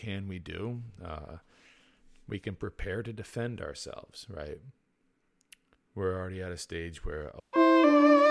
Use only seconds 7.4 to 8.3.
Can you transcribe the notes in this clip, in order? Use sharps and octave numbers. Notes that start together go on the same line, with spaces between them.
E4 C5
D4 D5